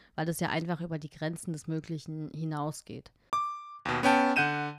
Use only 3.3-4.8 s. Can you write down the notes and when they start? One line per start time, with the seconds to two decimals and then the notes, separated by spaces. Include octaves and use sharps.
3.33 D6
3.85 D#2 B2
4.03 B3 C#4 G5 A5
4.36 D3 F#5 G6 D#7 E7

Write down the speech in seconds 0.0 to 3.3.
weil das ja einfach über die Grenzen des Möglichen hinausgeht.